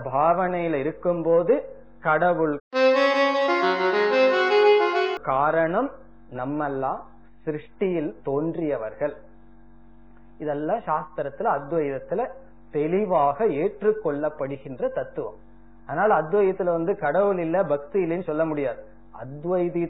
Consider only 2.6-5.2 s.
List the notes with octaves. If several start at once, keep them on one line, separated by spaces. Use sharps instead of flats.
C4
C#4
C#4
C#4
F4
F#3
F#3
G#3
C4
F#4
G#4
G#4
F4
F#4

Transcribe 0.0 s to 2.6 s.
பாவனையில் இருக்கும்போது கடவுள்